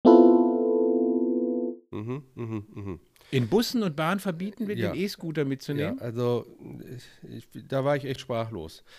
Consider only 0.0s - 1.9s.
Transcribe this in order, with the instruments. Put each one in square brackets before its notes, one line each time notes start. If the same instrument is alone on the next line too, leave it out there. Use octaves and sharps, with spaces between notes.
[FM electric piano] B3 C4 E4 F4 A4 B4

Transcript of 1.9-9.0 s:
Mhm, mh, mh. In Bussen und Bahnen verbieten wir, ja. den E-Scooter mitzunehmen? Ja, also ich, da war ich echt sprachlos.